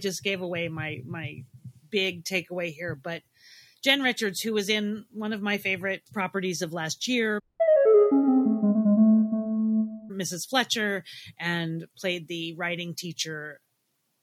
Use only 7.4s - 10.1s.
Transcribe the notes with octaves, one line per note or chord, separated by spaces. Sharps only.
E5
D#5
C#5
A4
G#4
C#4
C#4
C4
A3
G#3
A3
G#3
A3
A3